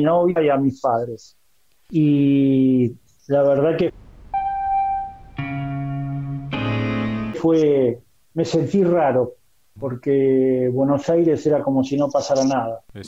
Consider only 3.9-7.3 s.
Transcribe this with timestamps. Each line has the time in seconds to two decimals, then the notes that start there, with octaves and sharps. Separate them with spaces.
4.34 G5
5.39 C#3
6.53 A2 G#3 A3 C4 D4 G#4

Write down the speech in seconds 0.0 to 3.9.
novia y a mis padres. Y la verdad que